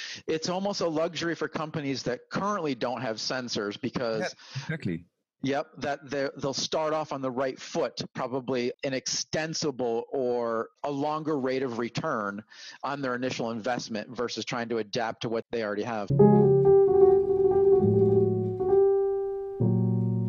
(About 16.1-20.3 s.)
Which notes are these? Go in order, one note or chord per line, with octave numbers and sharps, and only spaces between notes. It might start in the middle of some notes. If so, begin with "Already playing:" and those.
Already playing: C#3 F3
G#3 G#4
F#4
G4
G4
F#4
G4
F#4
G4
F#4
G4
F#4
G4
F#4
G4
F#4
G4
F#4
A2 F3 G#3 G4
F#4
G4
F#4
G4
F#4
F#4
G4
A#2 F#3